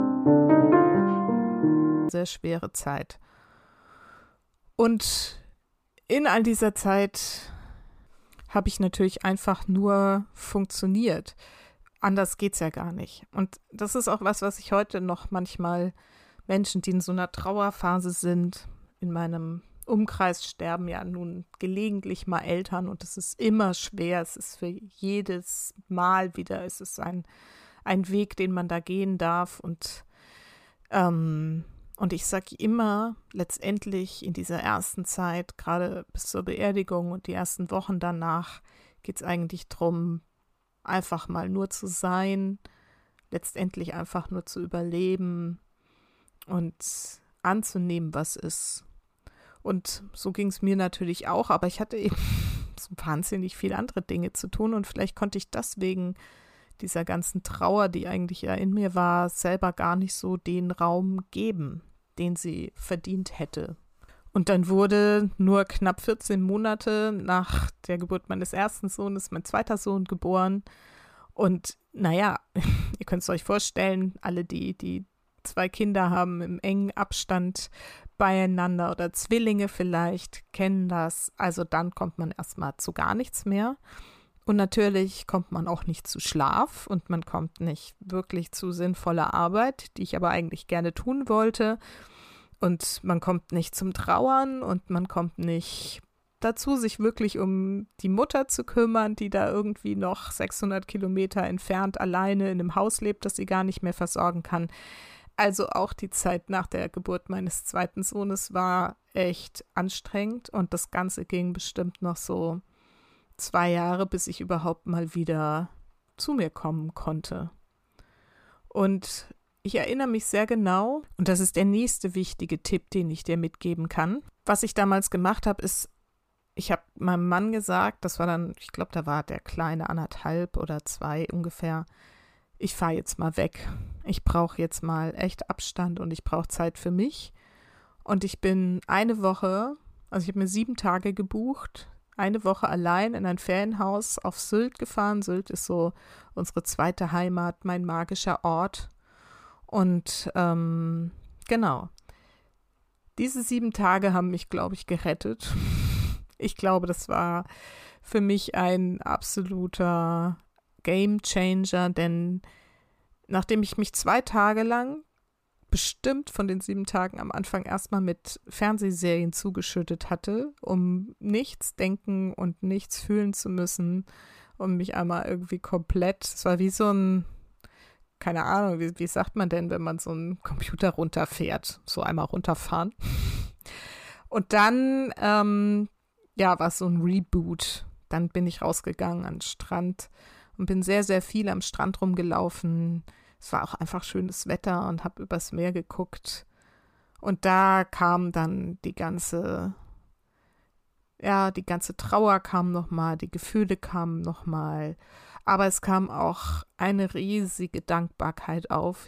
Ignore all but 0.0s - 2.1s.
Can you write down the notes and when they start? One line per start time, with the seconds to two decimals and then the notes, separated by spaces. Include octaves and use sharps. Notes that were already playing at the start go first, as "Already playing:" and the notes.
Already playing: G#3 C4 D4
0.26 D3 D4
0.49 D#4
0.61 D3
0.72 F4
0.94 G3
1.28 A#3
1.63 D#3